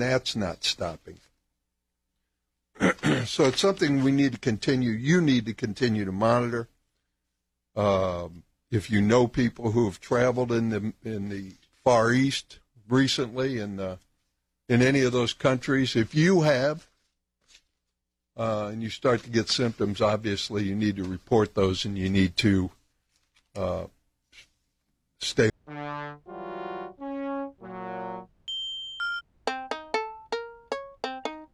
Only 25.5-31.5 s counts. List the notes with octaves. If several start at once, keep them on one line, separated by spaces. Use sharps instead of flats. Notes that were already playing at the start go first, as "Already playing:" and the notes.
D3
E3 F#3 G3 F4 F#4
C#4
A#2 F#3
G7
F6
C4
D#4
A4
A#4
C#5
C4
D#4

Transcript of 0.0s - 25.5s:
that's not stopping. so it's something we need to continue. You need to continue to monitor. Um, if you know people who have traveled in the in the Far East recently in uh, in any of those countries, if you have uh, and you start to get symptoms, obviously you need to report those and you need to uh, stay